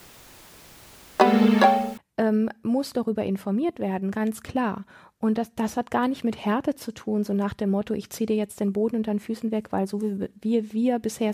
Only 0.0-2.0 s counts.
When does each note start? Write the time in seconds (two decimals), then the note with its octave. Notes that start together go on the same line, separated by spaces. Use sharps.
1.20 G3 G#3 A#3 B3 A4
1.61 C#5 F5 G5